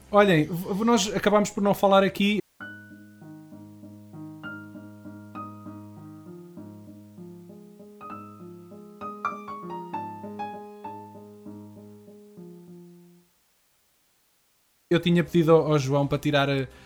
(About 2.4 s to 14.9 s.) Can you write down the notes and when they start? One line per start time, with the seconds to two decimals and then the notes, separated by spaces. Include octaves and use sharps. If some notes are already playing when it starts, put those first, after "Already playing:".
2.60 G#2 F#6
2.90 G#2
3.21 D#3
3.52 G#2
3.83 G#2
4.13 D#3
4.43 G#2 F6
4.75 G#2
5.05 G#2
5.35 G#2 D#6
5.66 G#2
5.96 D#3
6.26 F3
6.57 G#2
6.87 G#2
7.18 F3
7.49 G#3
7.79 G#3
8.01 D#6
8.10 G#2 E6
8.40 F3
8.71 G#3
9.01 G#3 D#6
9.25 D6
9.32 G#3
9.48 C#6
9.63 F3
9.70 A#5
9.93 G#2 A5
10.23 G#3
10.39 G#5
10.53 G#3
10.84 G#2 A5
11.15 G#3
11.46 G#2
11.76 G#3
12.07 G#3
12.37 F3
12.67 F3